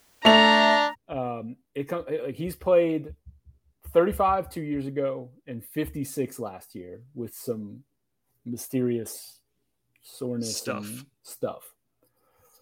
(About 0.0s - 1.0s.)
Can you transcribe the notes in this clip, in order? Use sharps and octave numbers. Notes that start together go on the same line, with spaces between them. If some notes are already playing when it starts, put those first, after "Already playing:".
A3 D4 A#5 F7